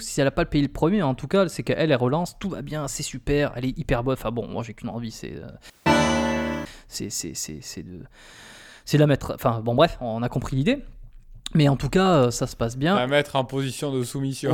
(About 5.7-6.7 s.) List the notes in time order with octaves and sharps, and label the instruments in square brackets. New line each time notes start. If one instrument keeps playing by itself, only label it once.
[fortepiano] D#2 A5 [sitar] D4 E4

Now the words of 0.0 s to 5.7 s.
ou Si elle a pas payé le premier, en tout cas, c'est qu'elle, elle relance. Tout va bien, c'est super. Elle est hyper bonne. Enfin bon, moi j'ai qu'une envie, c'est, euh,